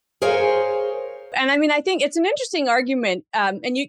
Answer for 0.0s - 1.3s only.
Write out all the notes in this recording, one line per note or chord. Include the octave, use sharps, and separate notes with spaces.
G#4 A#4 C5 C#5 F5 G#5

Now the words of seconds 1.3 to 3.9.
And I mean, I think it's an interesting argument. Um, and you,